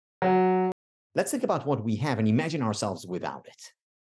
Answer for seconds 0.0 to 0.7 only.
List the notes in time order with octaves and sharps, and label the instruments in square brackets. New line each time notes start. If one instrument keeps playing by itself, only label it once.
[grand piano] F#3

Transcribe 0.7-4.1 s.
Let's think about what we have and imagine ourselves without it.